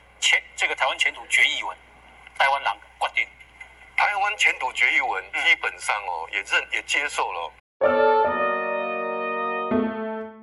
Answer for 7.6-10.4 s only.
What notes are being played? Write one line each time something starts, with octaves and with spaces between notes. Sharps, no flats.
A4 C#5 D5 F6
F#3 A#3 D5 D#5
A3